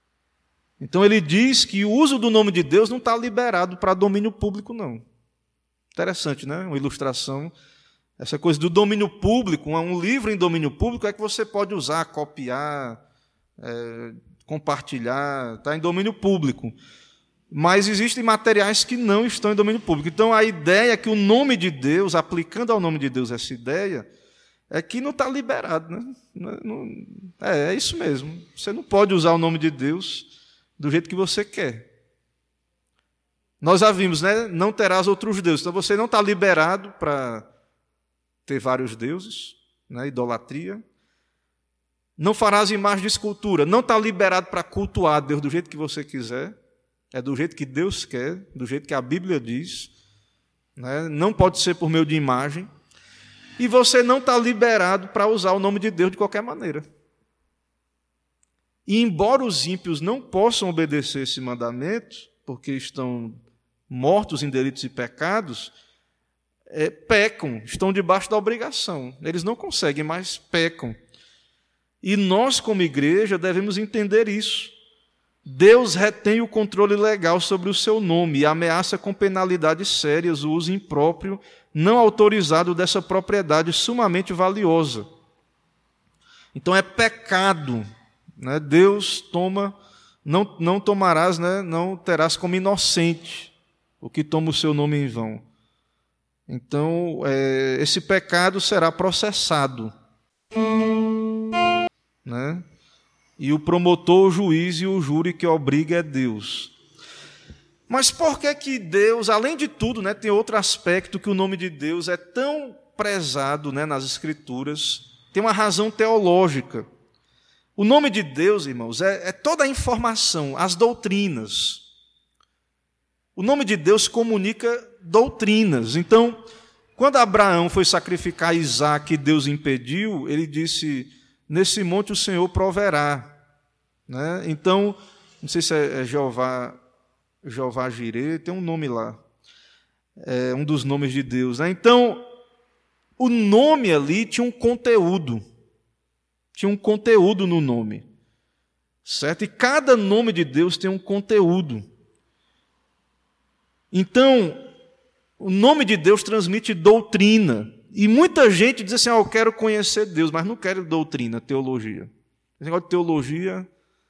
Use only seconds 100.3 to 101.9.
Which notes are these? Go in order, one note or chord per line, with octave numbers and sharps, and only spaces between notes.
A3
F4